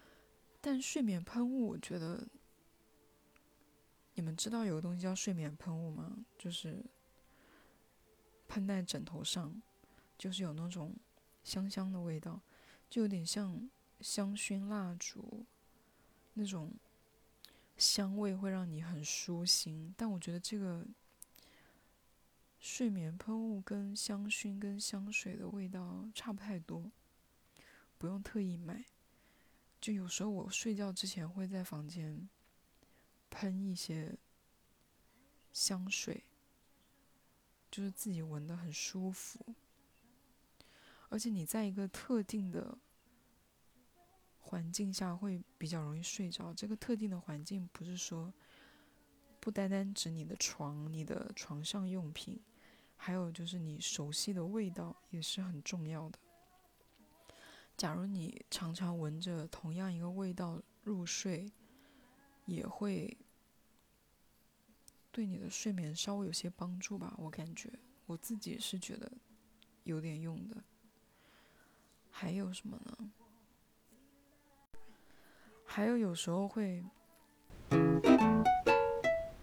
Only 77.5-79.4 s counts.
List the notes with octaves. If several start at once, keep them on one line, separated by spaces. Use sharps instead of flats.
C#3 E3
C4 D#4 E4 G4 A#4
E2 A3 A5
F#5
A#4 C#5 A5 B5
E5